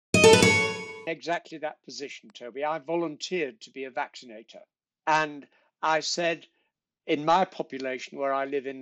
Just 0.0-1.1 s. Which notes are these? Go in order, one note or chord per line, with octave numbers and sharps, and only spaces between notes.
D#5
A4
B4
C#5